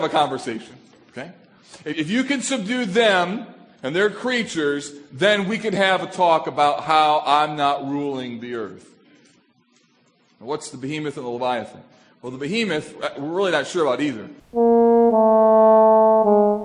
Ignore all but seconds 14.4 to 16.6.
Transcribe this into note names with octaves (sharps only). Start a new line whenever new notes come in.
A#3
A3
G#3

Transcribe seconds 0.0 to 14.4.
a conversation. Okay? If you can subdue them and their creatures, then we can have a talk about how I'm not ruling the earth. What's the behemoth and the leviathan? Well, the behemoth, uh, we're really not sure about either.